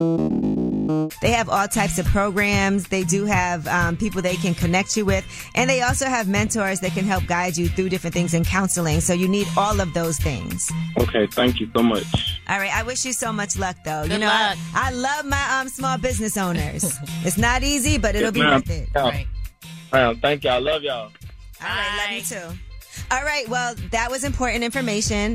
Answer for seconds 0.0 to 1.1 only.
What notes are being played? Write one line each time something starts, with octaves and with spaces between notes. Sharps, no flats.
E3
D#2
D#1
G#1
B1
G#1
D#3